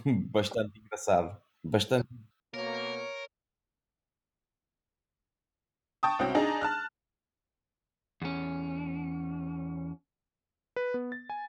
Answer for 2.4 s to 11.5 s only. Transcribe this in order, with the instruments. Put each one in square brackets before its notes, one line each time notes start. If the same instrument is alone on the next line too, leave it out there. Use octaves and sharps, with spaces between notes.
[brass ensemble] B2 A#3 [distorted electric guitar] A#4 [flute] C#5
[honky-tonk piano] G5 A5 C#6 D#6
C2 C4 C#4 F#4 G5
D4 D#4 G#4 A#5
A5 F6 F#6
[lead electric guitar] E2 C#4
[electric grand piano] B4
B3
A6
G#5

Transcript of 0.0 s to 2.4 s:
bastante engraçado. Bastante.